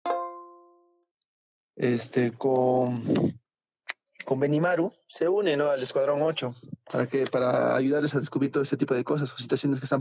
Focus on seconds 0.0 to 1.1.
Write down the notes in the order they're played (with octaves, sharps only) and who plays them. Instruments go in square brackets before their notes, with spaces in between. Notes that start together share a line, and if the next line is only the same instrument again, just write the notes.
[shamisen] F4 C5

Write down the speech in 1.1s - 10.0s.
este, con, con Benimaru, se une ¿no? al Escuadrón 8 para, que, para ayudarles a descubrir todo ese tipo de cosas o situaciones que están